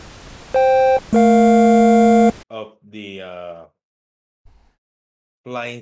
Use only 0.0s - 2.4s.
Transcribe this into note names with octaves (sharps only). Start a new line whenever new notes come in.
C5 G5
A3 A#4 F5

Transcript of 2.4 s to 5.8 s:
of the uh, flying